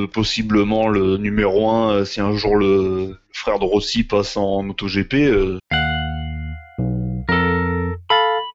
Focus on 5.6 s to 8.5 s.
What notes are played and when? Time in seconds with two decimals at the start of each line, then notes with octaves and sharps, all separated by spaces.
5.71 D#2 F5 F#5
6.79 B1
7.29 F2 A4 A#4
8.10 A4 F5 B5 A6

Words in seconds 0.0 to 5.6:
possiblement le numéro 1, si un jour le frère de Rossi passe en MotoGP, euh,